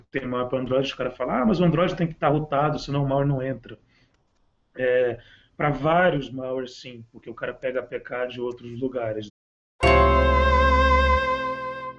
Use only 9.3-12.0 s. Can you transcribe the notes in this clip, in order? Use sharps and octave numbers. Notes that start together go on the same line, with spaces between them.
C#2 A2 C3 F3 C4 C5 C#5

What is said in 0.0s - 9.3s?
tem malware para Android, os caras falam, ah, mas o Android tem que estar rotado, senão o malware não entra. É, para vários malwares, sim, porque o cara pega APK de outros lugares,